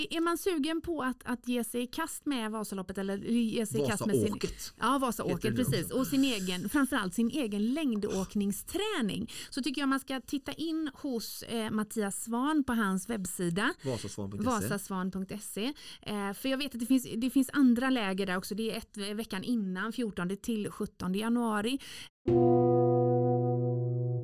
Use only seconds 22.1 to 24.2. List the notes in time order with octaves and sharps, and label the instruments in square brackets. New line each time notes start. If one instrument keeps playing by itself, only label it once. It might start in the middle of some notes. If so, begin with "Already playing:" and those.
[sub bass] B2 [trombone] B3 [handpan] F4